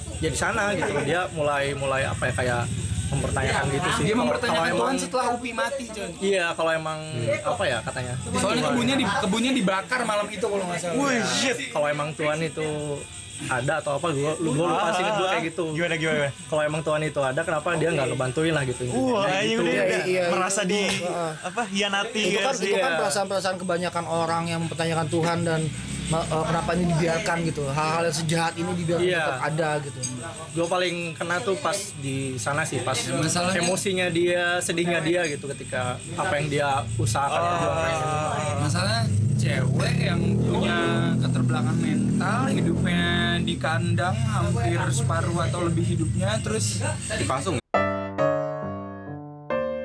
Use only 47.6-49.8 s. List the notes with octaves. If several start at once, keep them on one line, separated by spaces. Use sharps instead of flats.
G2 D5 E5
D3 C#5 D#5
G2
D3
D#2 C5 D5